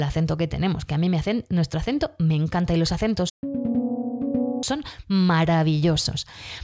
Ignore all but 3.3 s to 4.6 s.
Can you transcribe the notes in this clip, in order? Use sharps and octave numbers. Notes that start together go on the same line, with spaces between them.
C#4
B3
A#3
B3
C#4
B3